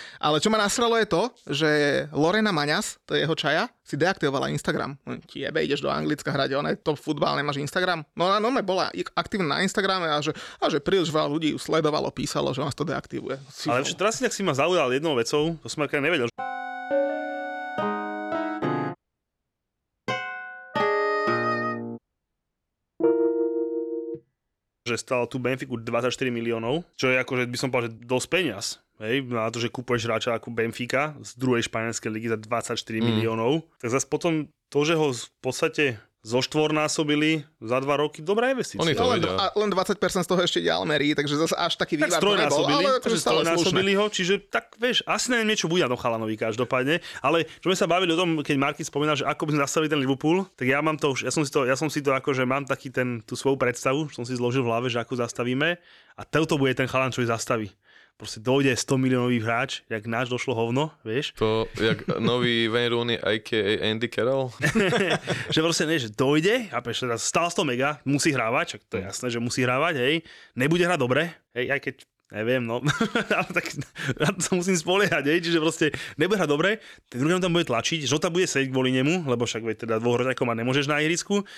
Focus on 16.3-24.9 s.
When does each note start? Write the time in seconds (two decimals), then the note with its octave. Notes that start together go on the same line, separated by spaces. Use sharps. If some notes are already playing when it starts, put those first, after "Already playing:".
16.38 C4 F#5
16.91 D4 C#5
17.09 D#5
17.78 G#3 D#4
18.32 D#4 E4 E5
18.62 B2 D3 F3 C4 G#4 D#5 F#5
20.08 C5 F#5
20.75 D4 G#4 D#5
21.27 A#2
23.00 E4 F4 A#4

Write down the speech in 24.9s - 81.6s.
že stál tú Benfiku 24 miliónov, čo je akože by som povedal, že dosť peniaz. Hej, na to, že kúpuješ hráča ako Benfica z druhej španielskej ligy za 24 mm. miliónov, tak zase potom to, že ho v podstate zoštvornásobili za dva roky, dobrá investícia. Oni to No, len, vedia. a len 20% z toho ešte ide Almerii, takže zase až taký tak vývar to nebol, ale akože stále slušné. ho, čiže tak vieš, asi neviem niečo bude tom chalanovi každopádne, ale čo sme sa bavili o tom, keď Marky spomínal, že ako by sme nastavili ten Liverpool, tak ja mám to už, ja som si to, ja som si to ako, že mám taký ten, tú svoju predstavu, som si zložil v hlave, že ako zastavíme a toto bude ten chalan, čo ich zastaví. Proste dojde 100 miliónový hráč, jak náš došlo hovno, vieš, To, jak nový Wayne Rooney, a.k.a. Andy Carroll, že proste nie, že dojde, a peš, teraz stál 100 mega, musí hrávať, čak to je jasné, že musí hrávať, hej, nebude hrať dobre, hej, aj keď Neviem, no. Ale tak na to sa musím spoliehať, hej. Čiže proste nebude hrať dobre, ten druhý tam bude tlačiť, Žota bude sedieť kvôli nemu, lebo však veď teda dvoch roťakov ma nemôžeš na ihrisku,